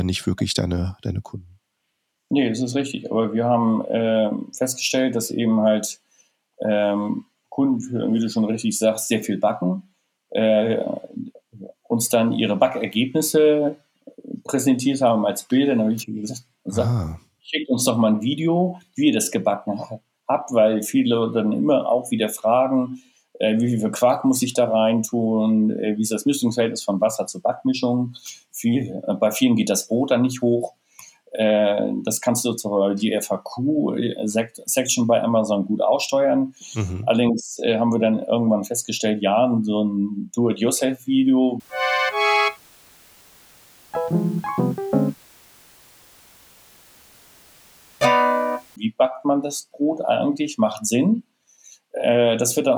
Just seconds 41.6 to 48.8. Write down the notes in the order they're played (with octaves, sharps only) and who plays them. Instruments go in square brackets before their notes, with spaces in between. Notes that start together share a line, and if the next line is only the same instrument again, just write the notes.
[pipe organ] C5 D5 F#5
G#4 E5 G#5 C#6
[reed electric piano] B4 E5 G#5
E3 F3 G#3
G#5 C6 C#6
C3 F3 G3 B3
G4
D3 G#3 C4 C#4
[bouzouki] B3 D#4 D5